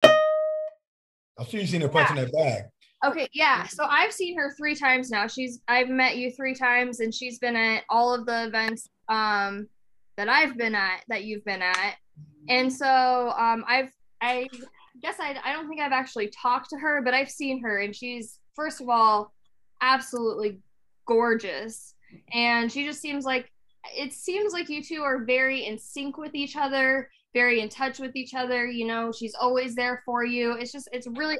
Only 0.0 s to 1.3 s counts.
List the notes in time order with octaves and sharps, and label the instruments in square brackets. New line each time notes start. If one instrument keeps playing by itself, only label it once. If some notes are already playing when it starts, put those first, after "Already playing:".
[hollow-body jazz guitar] D#5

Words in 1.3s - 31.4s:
I've seen you've seen her punching yeah. that bag. Okay, yeah. So I've seen her three times now. She's I've met you three times, and she's been at all of the events um, that I've been at that you've been at, and so um, I've I guess I I don't think I've actually talked to her, but I've seen her, and she's first of all absolutely gorgeous, and she just seems like it seems like you two are very in sync with each other very in touch with each other you know she's always there for you. It's just it's really